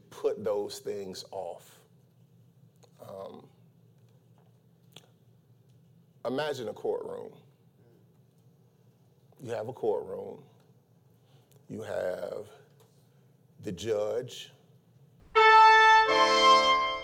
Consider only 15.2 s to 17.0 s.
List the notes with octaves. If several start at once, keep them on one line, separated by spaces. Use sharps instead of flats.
A4 A5
D3 A3 E4 C5 C6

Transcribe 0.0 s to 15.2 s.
put those things off. Um, imagine a courtroom. You have a courtroom. You have the judge.